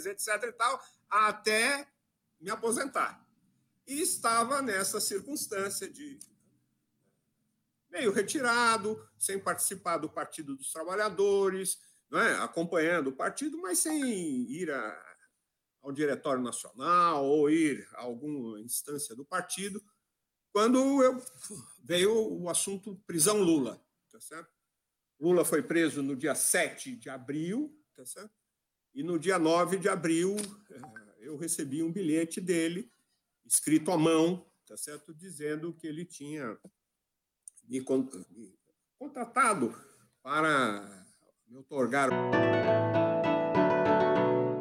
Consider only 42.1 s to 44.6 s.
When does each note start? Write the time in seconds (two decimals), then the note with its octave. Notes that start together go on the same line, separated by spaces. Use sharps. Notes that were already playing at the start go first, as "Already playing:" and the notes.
Already playing: B2 F#3 B3 E5 F#5
42.32 A2 E3 A3 D5
42.43 E5
42.53 F#5
42.63 A2 E3 A3
42.94 E3 B3 D4
43.24 E3 B3 D4 E5
43.55 D3 F#3 A3 B4
43.70 B4
43.85 D3 F#3 A3 A4
44.00 F#4
44.15 B2 F#3 B3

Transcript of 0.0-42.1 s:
etc. e tal, até me aposentar. E estava nessa circunstância de meio retirado, sem participar do Partido dos Trabalhadores, é? acompanhando o partido, mas sem ir a ao Diretório Nacional ou ir a alguma instância do partido, quando eu, veio o assunto prisão Lula. Tá certo? Lula foi preso no dia 7 de abril, tá certo? e no dia 9 de abril eh, eu recebi um bilhete dele, escrito à mão, tá certo? dizendo que ele tinha me contratado para me otorgar